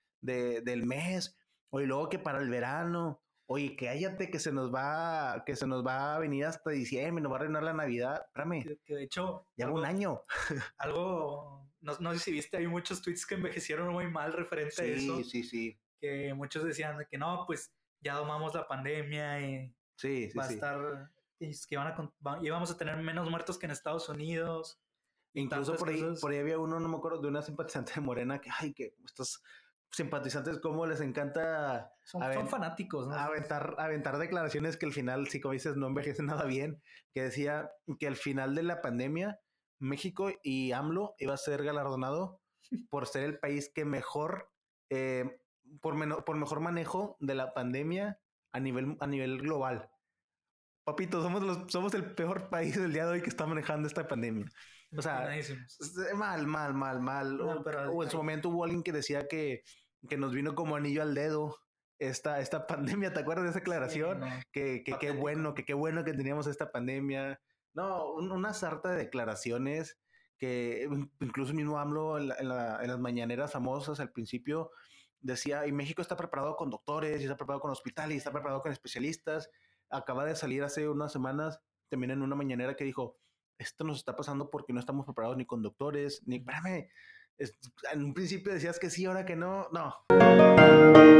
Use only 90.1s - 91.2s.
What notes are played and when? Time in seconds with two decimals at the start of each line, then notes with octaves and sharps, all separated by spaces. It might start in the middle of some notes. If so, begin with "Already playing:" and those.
Already playing: C#3 F#3 C#4 A#4
90.20 A#3 C#5
90.39 D#5
90.57 D#3 F5
90.95 D#3 D#5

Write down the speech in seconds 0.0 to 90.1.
de- del mes, o y luego que para el verano, oye, cállate que se nos va, que se nos va a venir hasta diciembre, nos va a reinar la Navidad, espérame, Que, que de hecho, ya algo, un año. algo- no, no sé si viste, hay muchos tweets que envejecieron muy mal referente a eso, Sí, sí, sí, que muchos decían de que no, pues ya domamos la pandemia y sí, sí, va a sí. estar, y es que van a, va- íbamos a tener menos muertos que en Estados Unidos. y Incluso por ahí, cosas. por ahí había uno, no me acuerdo, de una simpatizante de Morena que, ay, que estos simpatizantes, cómo les encanta Son, son fanáticos, ¿no? aventar, aventar declaraciones que al final, sí, como dices, no envejecen nada bien, que decía que al final de la pandemia, México y AMLO iba a ser galardonado por ser el país que mejor, eh, por, por mejor manejo de la pandemia a nivel, a nivel global. Papito, somos, los, somos el peor país del día de hoy que está manejando esta pandemia. O sea, mal, mal, mal, mal. o, en su momento hubo alguien que decía que, que nos vino como anillo al dedo esta, esta pandemia. ¿Te acuerdas de esa aclaración? Que, que qué bueno, que qué bueno que teníamos esta pandemia. No, una sarta de declaraciones que incluso mismo AMLO en, en, las mañaneras famosas al principio decía, y México está preparado con doctores, y está preparado con hospitales, y está preparado con especialistas. Acaba de salir hace unas semanas, también en una mañanera que dijo, esto nos está pasando porque no estamos preparados ni con doctores, ni, espérame, en un principio decías que sí, ahora que no, no,